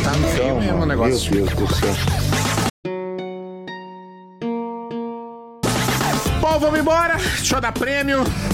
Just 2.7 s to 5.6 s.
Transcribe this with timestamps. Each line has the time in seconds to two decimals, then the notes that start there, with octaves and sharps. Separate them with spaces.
2.85 F#3
3.18 F#5
3.67 A#5
4.42 A#3
4.91 A#3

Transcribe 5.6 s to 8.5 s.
Bom, vamos embora. Deixa eu dar prêmio.